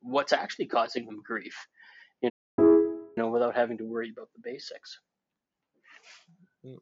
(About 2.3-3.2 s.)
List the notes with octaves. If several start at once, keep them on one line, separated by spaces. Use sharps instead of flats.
E4 G#4